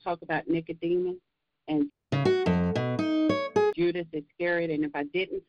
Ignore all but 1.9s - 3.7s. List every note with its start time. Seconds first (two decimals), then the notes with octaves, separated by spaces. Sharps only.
2.12 C#3
2.25 F#4
2.46 F2
2.75 B2
2.99 D#4
3.29 C#5
3.56 G#4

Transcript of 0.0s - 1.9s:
talk about Nicodemus and